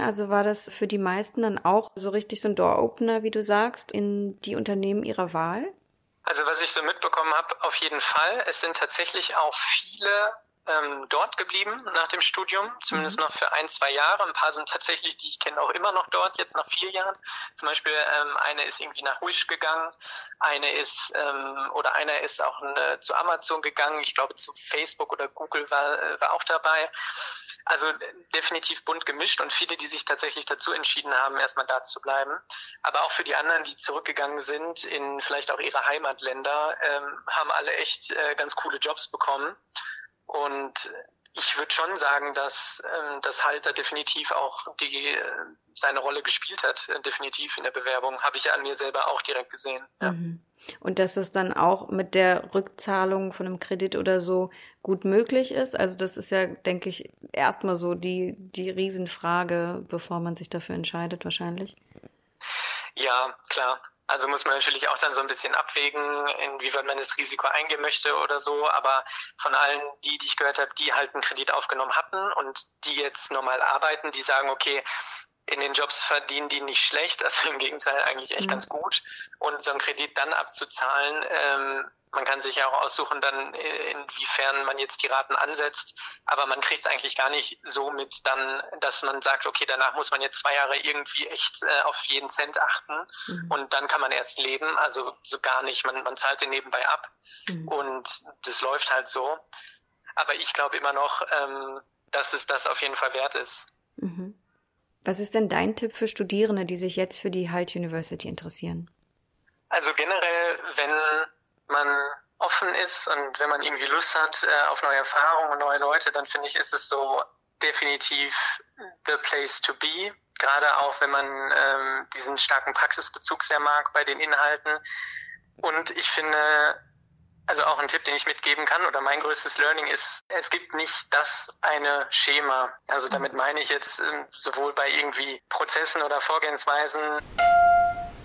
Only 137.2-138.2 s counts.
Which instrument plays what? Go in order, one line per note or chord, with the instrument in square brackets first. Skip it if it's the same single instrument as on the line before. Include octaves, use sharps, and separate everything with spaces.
[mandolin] F5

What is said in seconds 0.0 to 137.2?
Also war das für die meisten dann auch so richtig so ein Door-Opener, wie du sagst, in die Unternehmen ihrer Wahl? Also was ich so mitbekommen habe, auf jeden Fall. Es sind tatsächlich auch viele ähm, dort geblieben nach dem Studium, zumindest mhm. noch für ein, zwei Jahre. Ein paar sind tatsächlich, die ich kenne, auch immer noch dort, jetzt nach vier Jahren. Zum Beispiel ähm, eine ist irgendwie nach Wish gegangen, eine ist ähm, oder einer ist auch eine, zu Amazon gegangen, ich glaube zu Facebook oder Google war, äh, war auch dabei. Also definitiv bunt gemischt und viele, die sich tatsächlich dazu entschieden haben, erstmal da zu bleiben. Aber auch für die anderen, die zurückgegangen sind in vielleicht auch ihre Heimatländer, ähm, haben alle echt äh, ganz coole Jobs bekommen. Und ich würde schon sagen, dass ähm, das Halter definitiv auch die äh, seine Rolle gespielt hat, äh, definitiv in der Bewerbung, habe ich ja an mir selber auch direkt gesehen. Ja. Mhm. Und dass das dann auch mit der Rückzahlung von einem Kredit oder so gut möglich ist. Also das ist ja, denke ich, erstmal so die, die Riesenfrage, bevor man sich dafür entscheidet, wahrscheinlich. Ja, klar. Also muss man natürlich auch dann so ein bisschen abwägen, inwieweit man das Risiko eingehen möchte oder so. Aber von allen, die, die ich gehört habe, die halt einen Kredit aufgenommen hatten und die jetzt normal arbeiten, die sagen, okay, in den Jobs verdienen die nicht schlecht, also im Gegenteil eigentlich echt mhm. ganz gut. Und so einen Kredit dann abzuzahlen, ähm, man kann sich ja auch aussuchen, dann äh, inwiefern man jetzt die Raten ansetzt, aber man kriegt es eigentlich gar nicht so mit, dann, dass man sagt, okay, danach muss man jetzt zwei Jahre irgendwie echt äh, auf jeden Cent achten mhm. und dann kann man erst leben, also so gar nicht, man, man zahlt den nebenbei ab mhm. und das läuft halt so. Aber ich glaube immer noch, ähm, dass es das auf jeden Fall wert ist. Mhm. Was ist denn dein Tipp für Studierende, die sich jetzt für die Halt University interessieren? Also generell, wenn man offen ist und wenn man irgendwie Lust hat äh, auf neue Erfahrungen und neue Leute, dann finde ich, ist es so definitiv the place to be. Gerade auch, wenn man ähm, diesen starken Praxisbezug sehr mag bei den Inhalten. Und ich finde, also auch ein Tipp, den ich mitgeben kann oder mein größtes Learning ist, es gibt nicht das eine Schema. Also damit meine ich jetzt ähm, sowohl bei irgendwie Prozessen oder Vorgehensweisen,